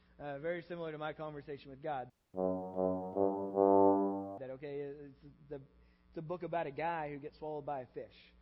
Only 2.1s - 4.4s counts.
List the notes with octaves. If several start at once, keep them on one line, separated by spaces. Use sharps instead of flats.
F#2
F#2
G2
G2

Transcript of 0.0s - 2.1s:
Uh, very similar to my conversation with God.